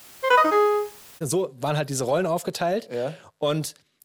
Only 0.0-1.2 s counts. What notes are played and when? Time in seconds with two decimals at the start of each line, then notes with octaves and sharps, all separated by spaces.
0.23 C5
0.30 B4
0.37 D#5
0.44 D#4
0.51 G#4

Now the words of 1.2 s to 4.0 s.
Und so waren halt diese Rollen aufgeteilt. Ja. Und